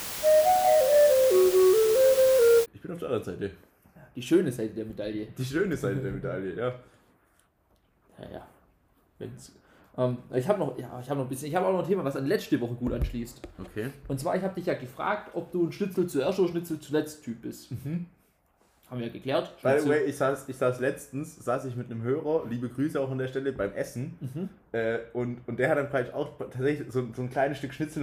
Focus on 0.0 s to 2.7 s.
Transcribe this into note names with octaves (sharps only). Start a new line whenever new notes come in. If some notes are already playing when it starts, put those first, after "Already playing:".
D#5
F#5
D#5
C5
D5
C5
F#4
F#4
A4
C5
C5
A#4